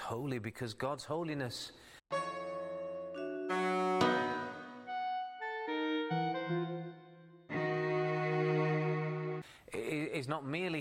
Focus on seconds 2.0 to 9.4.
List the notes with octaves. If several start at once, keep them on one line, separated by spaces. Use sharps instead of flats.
F2 E3 C#5
D4 F#4 E5
F#3
B3 D#4
F#5
A4 A6
D#4 A#4
E3 F#5
C5
F4
D#3 F#4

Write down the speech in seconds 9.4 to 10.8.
is not merely